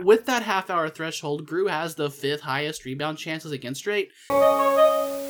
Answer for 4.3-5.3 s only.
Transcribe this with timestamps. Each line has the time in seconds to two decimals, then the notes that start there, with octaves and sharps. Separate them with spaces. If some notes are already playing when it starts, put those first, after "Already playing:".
Already playing: C#4
4.41 D#5
4.59 C#5
4.77 D#5